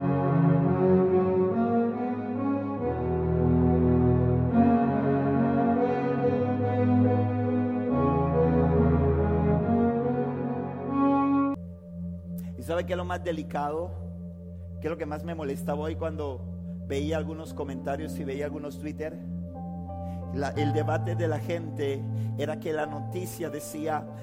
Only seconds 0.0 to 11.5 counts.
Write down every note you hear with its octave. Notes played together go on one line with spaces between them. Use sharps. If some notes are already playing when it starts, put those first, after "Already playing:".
Already playing: F#2 C#3
E3
F#3
G#2 F#3
A#3
B3
C#4
E2 B2 B3
B3
F#2 C#3 A#3
G#3
A#3
B3
G#2 B3
B3
B3
E2 C#3 C#4
B3
A#3
G#3
F#2 C#3 A#3
B3
B3
C#4